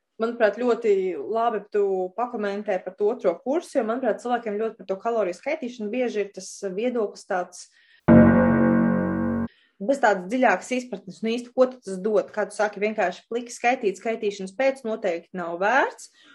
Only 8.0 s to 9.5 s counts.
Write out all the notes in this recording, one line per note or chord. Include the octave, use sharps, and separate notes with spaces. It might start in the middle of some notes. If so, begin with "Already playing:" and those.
F#1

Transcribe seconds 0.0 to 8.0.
Manuprāt, ļoti labi tu pakomentē par to otro kursu, jo, manuprāt, cilvēkiem ļoti par to kaloriju skaitīšanu bieži ir tas viedoklis tāds,